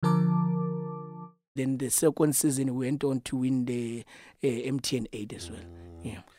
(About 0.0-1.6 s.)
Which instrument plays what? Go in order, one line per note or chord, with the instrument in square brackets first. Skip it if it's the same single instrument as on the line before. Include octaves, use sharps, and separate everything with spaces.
[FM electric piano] D3 F3 A#4 A5 D6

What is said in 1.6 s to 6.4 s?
Then the second season we went on to win the uh, MTN 8 as well. Yeah.